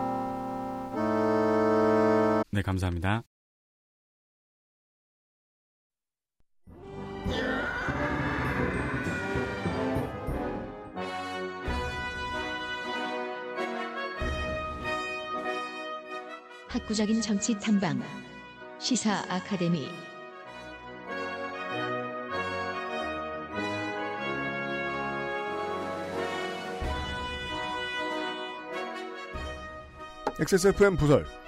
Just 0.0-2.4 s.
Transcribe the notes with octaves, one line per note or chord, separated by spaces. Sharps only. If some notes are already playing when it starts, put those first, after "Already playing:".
Already playing: A#2 G3 C4
A2 A3 D#4 A4